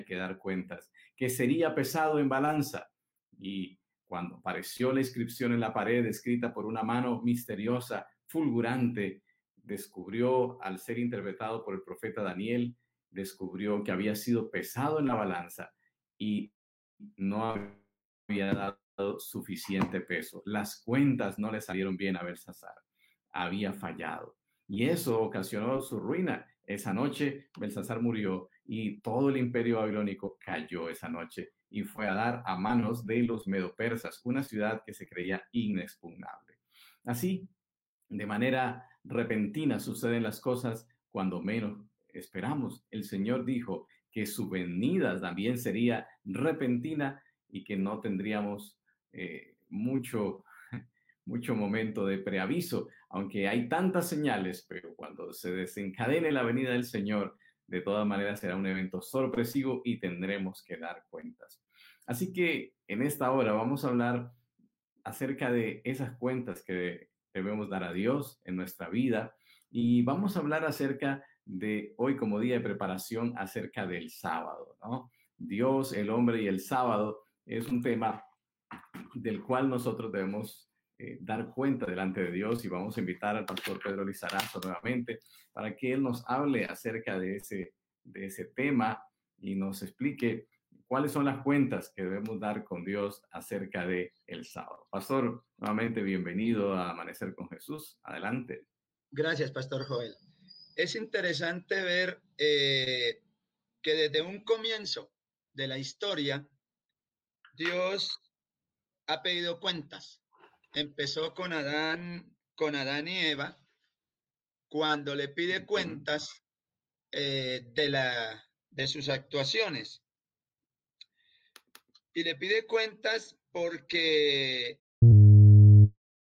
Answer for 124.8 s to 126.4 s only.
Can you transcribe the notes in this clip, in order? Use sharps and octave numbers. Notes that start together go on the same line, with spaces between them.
A#2
G#2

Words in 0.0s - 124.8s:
que dar cuentas, que sería pesado en balanza. Y cuando apareció la inscripción en la pared escrita por una mano misteriosa, fulgurante, descubrió, al ser interpretado por el profeta Daniel, descubrió que había sido pesado en la balanza y no había dado suficiente peso. Las cuentas no le salieron bien a Belsasar había fallado. Y eso ocasionó su ruina. Esa noche Belsasar murió y todo el imperio babilónico cayó esa noche y fue a dar a manos de los medopersas, una ciudad que se creía inexpugnable. Así, de manera repentina suceden las cosas cuando menos esperamos. El Señor dijo que su venida también sería repentina y que no tendríamos eh, mucho mucho momento de preaviso, aunque hay tantas señales, pero cuando se desencadene la venida del Señor, de todas maneras será un evento sorpresivo y tendremos que dar cuentas. Así que en esta hora vamos a hablar acerca de esas cuentas que debemos dar a Dios en nuestra vida y vamos a hablar acerca de hoy como día de preparación acerca del sábado, ¿no? Dios, el hombre y el sábado es un tema del cual nosotros debemos eh, dar cuenta delante de Dios y vamos a invitar al pastor Pedro Lizarazo nuevamente para que él nos hable acerca de ese, de ese tema y nos explique cuáles son las cuentas que debemos dar con Dios acerca de el sábado. Pastor, nuevamente bienvenido a Amanecer con Jesús. Adelante. Gracias, Pastor Joel. Es interesante ver eh, que desde un comienzo de la historia, Dios ha pedido cuentas. Empezó con Adán, con Adán y Eva, cuando le pide cuentas eh, de, la, de sus actuaciones. Y le pide cuentas porque